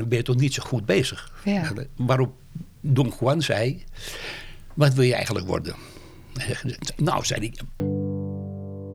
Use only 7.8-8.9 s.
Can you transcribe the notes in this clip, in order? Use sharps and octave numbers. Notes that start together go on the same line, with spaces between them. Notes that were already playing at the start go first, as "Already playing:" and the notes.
Already playing: G2 D3